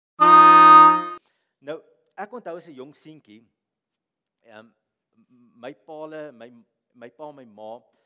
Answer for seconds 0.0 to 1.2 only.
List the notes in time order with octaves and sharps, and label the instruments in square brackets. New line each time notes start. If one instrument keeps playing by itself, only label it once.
[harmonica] F3 D#4 D#6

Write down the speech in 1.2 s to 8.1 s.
Nou ek onthou as 'n jong seentjie, ehm um, my paale, my my pa en my ma,